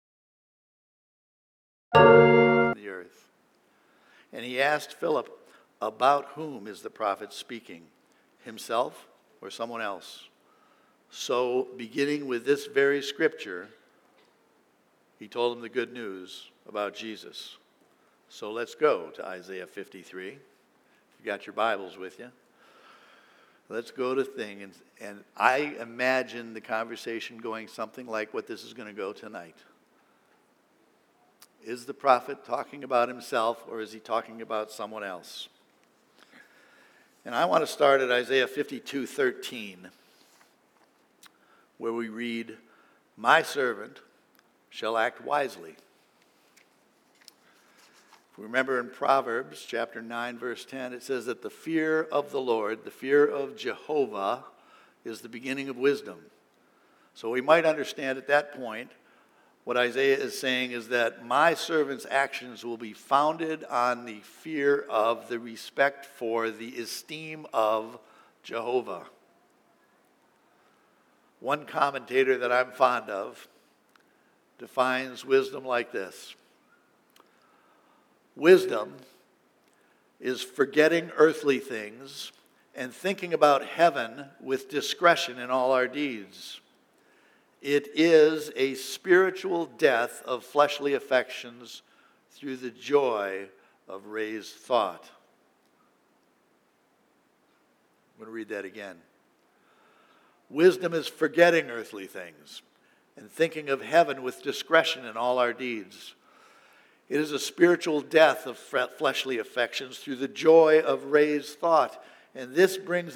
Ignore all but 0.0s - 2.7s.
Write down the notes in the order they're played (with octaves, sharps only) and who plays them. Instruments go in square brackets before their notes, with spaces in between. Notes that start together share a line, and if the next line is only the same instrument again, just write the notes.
[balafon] D3 A4 D6 [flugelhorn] A#3 [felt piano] F#4 C#5 [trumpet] F5